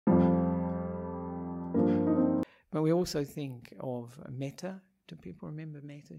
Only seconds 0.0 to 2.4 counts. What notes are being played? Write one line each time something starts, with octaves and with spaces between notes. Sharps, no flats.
F2 F3 G3
G2 F3 A#3
D#4
C4